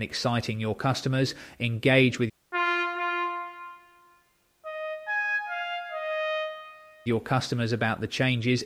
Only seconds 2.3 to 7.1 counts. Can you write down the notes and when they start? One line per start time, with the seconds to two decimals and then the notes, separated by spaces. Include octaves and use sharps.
2.54 F4
2.97 F4
4.65 D#5
5.07 G#5
5.49 F5
5.92 D#5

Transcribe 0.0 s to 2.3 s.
exciting your customers, engage with